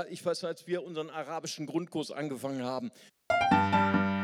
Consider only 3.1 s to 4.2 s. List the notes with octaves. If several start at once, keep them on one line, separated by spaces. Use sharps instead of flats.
F5
G5
G2 A5
G3 A5
G2